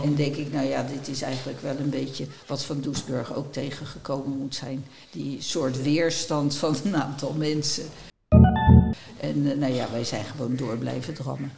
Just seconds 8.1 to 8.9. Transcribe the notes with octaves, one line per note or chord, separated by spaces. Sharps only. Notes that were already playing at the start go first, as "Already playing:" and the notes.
E2 B2 F#3 A3 D#5
F#5
A5
E2 B2 F#3 A3